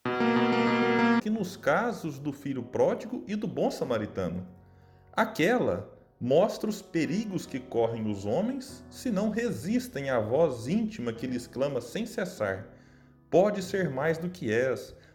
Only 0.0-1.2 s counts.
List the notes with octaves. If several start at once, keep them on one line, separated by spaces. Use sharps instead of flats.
B2
A#3
B2
A#3
B2
A#3
A#3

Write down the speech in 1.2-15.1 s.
que nos casos do filho pródigo e do bom samaritano. Aquela mostra os perigos que correm os homens se não resistem à voz íntima que lhes clama sem cessar: Podes ser mais do que és,